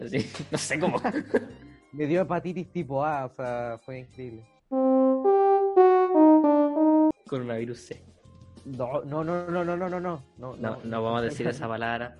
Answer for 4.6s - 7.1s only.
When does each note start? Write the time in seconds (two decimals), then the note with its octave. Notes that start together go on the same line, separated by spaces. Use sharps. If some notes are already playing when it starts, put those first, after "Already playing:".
4.72 C4
5.25 G4
5.77 F#4
6.15 D#4
6.44 D4
6.76 D#4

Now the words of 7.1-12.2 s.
Coronavirus C. No, no, no, no, no, no, no, no. No, no, no vamos a decir esa palabra.